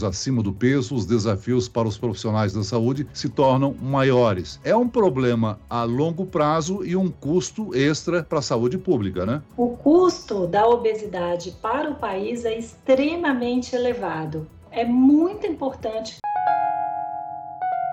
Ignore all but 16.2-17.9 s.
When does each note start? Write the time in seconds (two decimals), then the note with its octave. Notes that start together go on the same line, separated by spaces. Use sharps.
16.24 G#5
16.36 F#5
16.47 F5 G#5
17.62 F#5
17.72 F5